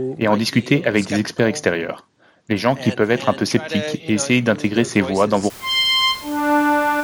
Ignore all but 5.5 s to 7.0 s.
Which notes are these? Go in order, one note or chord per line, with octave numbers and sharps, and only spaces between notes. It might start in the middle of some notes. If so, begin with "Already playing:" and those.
C6
D4